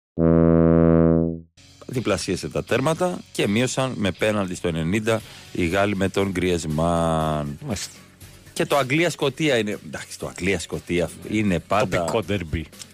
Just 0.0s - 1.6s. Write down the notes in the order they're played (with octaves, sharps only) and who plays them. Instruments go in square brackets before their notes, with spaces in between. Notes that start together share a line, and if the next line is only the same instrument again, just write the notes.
[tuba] E2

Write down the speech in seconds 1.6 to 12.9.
διπλασίασε τα τέρματα και μείωσαν με πέναλτι στο 90 οι Γάλλοι με τον Γκριεσμάν. Και το Αγγλία-Σκοτία είναι. Εντάξει, το Αγγλία-Σκοτία είναι πάντα. Τοπικό ντερμπι.